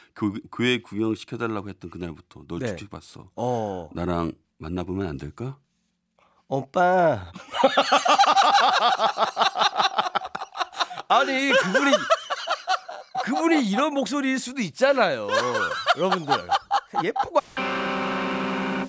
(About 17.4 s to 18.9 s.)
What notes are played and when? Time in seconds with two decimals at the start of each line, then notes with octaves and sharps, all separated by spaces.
17.58 F#3 G3 C4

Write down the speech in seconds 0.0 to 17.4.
교, 교회 구경 시켜달라고 했던 그날부터 널 네. 쭉쭉 봤어. 어. 나랑 만나보면 안 될까? 오빠. 아니, 그분이, 그분이 이런 목소리일 수도 있잖아요. 여러분들. 예쁘고